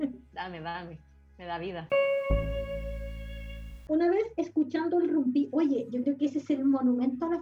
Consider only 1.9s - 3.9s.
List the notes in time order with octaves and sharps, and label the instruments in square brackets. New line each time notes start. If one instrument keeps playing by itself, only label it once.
[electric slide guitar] C#5
[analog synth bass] A1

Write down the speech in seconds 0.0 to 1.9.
dame, dame. me da vida.